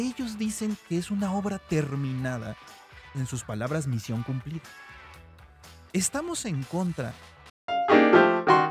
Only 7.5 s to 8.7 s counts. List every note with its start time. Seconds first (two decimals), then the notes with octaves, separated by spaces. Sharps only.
7.68 F5
7.88 A#3 D4 D#4 G4 G#4
8.13 F3 A3 G4 C5
8.47 D#3 F#4 C6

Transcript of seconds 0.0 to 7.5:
ellos dicen que es una obra terminada, en sus palabras, misión cumplida. Estamos en contra,